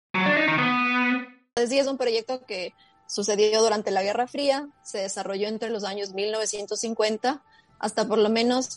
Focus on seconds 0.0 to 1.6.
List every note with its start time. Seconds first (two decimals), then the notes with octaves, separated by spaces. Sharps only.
0.15 F#3
0.26 D4
0.37 D#4
0.48 D#3
0.58 B3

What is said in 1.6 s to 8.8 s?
decía es un proyecto que sucedió durante la Guerra Fría, se desarrolló entre los años 1950 hasta por lo menos